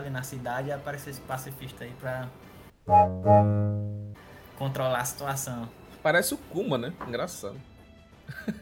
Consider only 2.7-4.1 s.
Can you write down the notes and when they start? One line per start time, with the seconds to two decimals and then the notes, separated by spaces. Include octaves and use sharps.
2.87 F#2 A4 D#5 G#5
3.24 G#2 A4 D#5 G#5